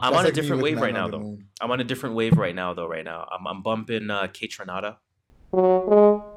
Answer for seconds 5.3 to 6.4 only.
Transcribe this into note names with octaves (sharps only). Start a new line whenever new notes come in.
F#3
G#3